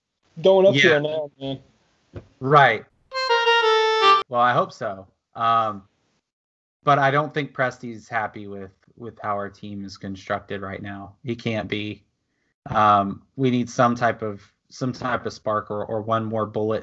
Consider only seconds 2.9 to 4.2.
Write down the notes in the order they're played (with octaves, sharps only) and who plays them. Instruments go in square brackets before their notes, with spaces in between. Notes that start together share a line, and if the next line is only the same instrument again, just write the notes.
[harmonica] C5
A#4
A#4
A4
G4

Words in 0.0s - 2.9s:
Going up Yeah. here now, man. Right.